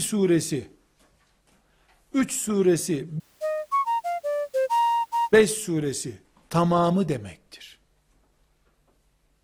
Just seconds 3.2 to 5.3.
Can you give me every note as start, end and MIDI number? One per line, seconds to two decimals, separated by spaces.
3.41 3.61 75
3.72 3.84 85
3.86 3.98 82
4.04 4.18 77
4.24 4.43 74
4.54 4.65 72
4.70 5.03 82
5.12 5.25 82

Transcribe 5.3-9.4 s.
beş suresi tamamı demektir.